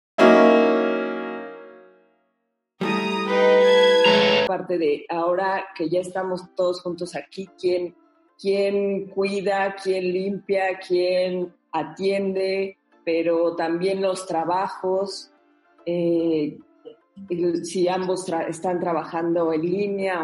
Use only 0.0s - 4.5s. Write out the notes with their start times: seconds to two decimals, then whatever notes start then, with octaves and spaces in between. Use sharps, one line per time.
0.18 F#3 A#3 C#4 D#4 E4
2.81 G3 A3 E4 A#5 D#6
3.27 D#4 B4 G5
3.61 A5 G#6
4.06 G#3 A3 C#5 A#5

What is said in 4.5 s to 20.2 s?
parte de ahora que ya estamos todos juntos aquí, ¿quién, quién cuida, quién limpia, quién atiende, pero también los trabajos, eh, si ambos están trabajando en línea